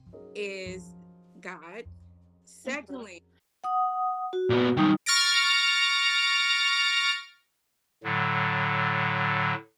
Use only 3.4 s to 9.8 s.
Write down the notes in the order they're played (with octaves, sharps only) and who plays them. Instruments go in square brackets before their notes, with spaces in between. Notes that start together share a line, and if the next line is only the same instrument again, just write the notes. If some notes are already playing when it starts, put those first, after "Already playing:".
[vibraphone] F#5 D#6
F#4
[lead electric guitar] A#2 B3
[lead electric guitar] D#3 F#3 [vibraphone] G3 D#4 D#6
[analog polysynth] C#6 F6 A6 A#6 D7
[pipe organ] A2 D3 F#3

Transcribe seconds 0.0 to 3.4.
is God. Mm-hmm. Secondly.